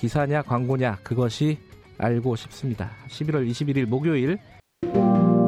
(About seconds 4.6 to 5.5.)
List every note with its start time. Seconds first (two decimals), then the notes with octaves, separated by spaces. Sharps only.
4.83 F4
4.93 A#2 G3 G4
5.15 F3 F4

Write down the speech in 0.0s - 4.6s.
기사냐 광고냐 그것이 알고 싶습니다. 11월 21일 목요일